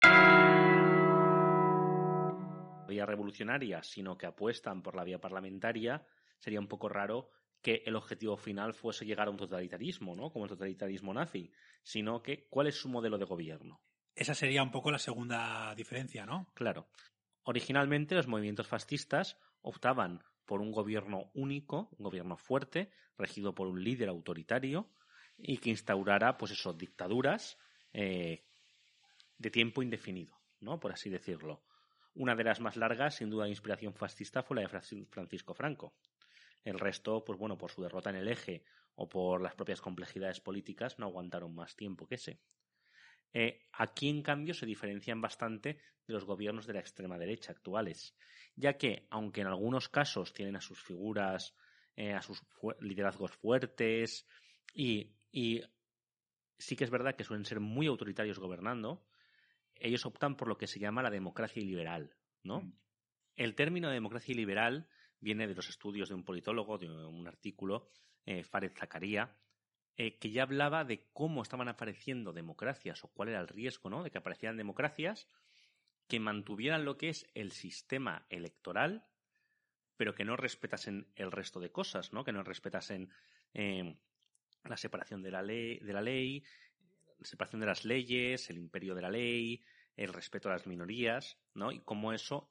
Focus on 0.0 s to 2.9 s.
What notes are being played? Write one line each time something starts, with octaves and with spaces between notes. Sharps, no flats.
D#3 F#3 E4 F5